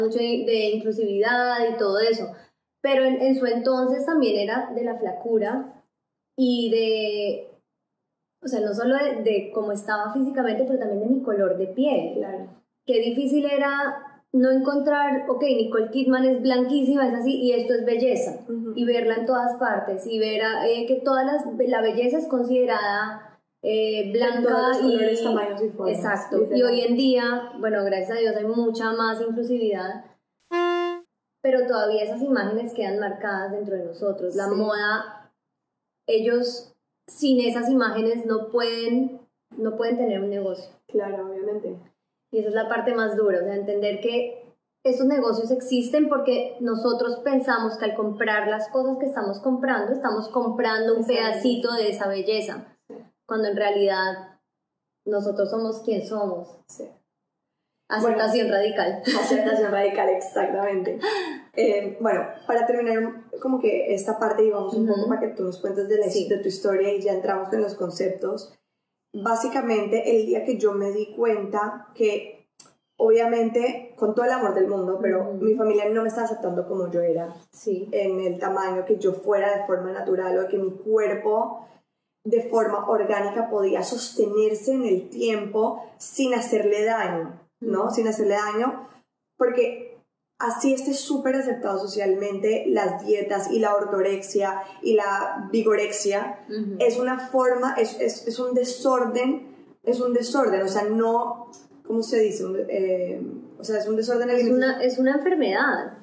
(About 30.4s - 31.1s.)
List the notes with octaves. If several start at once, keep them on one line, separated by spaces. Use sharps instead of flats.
F4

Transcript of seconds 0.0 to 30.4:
mucho de, inclusividad y todo eso. Pero en, su entonces también era de la flacura y de, o sea, no solo de, de cómo estaba físicamente, pero también de mi color de piel. Claro. Qué difícil era no encontrar, ok, Nicole Kidman es blanquísima, es así, y esto es belleza, y verla en todas partes, y ver eh, que toda la belleza es considerada eh, blanca y... exacto, y hoy en día, bueno, gracias a Dios hay mucha más inclusividad,